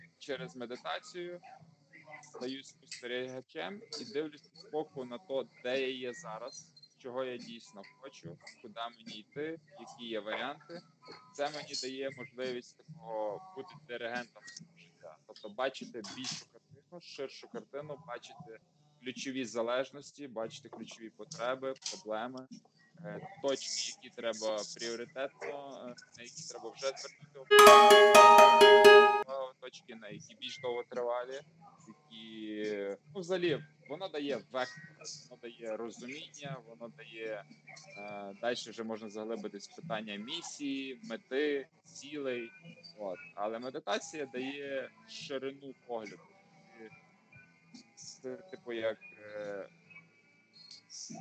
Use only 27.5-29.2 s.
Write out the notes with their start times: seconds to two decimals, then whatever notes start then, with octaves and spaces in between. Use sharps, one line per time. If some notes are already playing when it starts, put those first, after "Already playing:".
Already playing: G#4
27.59 D#6
27.67 D#5 C#6
27.90 G#4
28.15 D#5 A#5
28.38 D#5
28.61 G#4
28.84 G#4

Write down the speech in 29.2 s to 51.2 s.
увагу, точки, на які більш довготривалі, які ну, взагалі воно дає вектор, воно дає розуміння, воно дає е, далі вже можна заглибитись в питання місії, мети, цілей. От. Але медитація дає ширину погляду. Це типу як. Е,